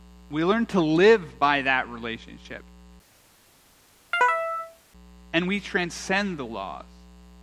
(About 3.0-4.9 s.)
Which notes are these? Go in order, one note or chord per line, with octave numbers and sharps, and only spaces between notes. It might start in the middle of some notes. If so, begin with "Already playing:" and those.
F5
B4
E5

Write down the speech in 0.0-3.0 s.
we learn to live by that relationship